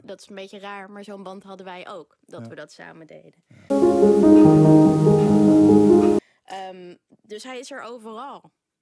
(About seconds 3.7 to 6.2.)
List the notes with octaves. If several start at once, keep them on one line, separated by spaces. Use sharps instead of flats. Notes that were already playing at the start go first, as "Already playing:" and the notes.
Already playing: G#3 C#4
F4
G#3
D#4
D#3
D#4
D#3
G#3
G#2
G#2
G#3
F4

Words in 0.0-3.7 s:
dat is een beetje raar, maar zo'n band hadden wij ook. Dat Ja. we dat samen deden.